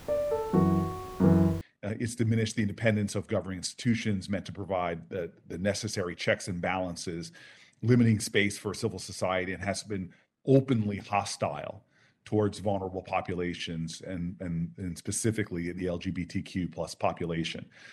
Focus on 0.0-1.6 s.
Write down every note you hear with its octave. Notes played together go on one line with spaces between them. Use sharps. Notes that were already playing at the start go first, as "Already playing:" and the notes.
D5
A4
F#2 E3 F#4
F#2 E3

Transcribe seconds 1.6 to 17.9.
Uh, it's diminished the independence of governing institutions meant to provide the, the necessary checks and balances, limiting space for civil society, and has been openly hostile towards vulnerable populations and, and, and specifically the LGBTQ plus population.